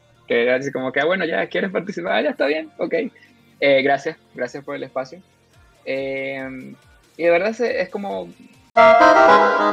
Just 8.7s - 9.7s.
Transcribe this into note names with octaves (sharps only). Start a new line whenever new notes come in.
A#3 E5 F5
D#4 E4 C5
G4 A#4 E5
G#3 C#4 B4
A#4
G#3 D#4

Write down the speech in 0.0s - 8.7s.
que así como que, ah, bueno, ya quieres participar, ya está bien, ok. Eh, gracias, gracias por el espacio. Y de verdad es como